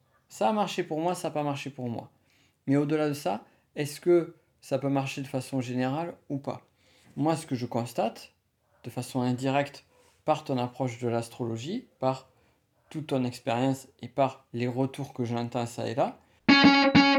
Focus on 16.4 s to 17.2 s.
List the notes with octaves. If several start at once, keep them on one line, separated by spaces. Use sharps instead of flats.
C#4
C#4
C#4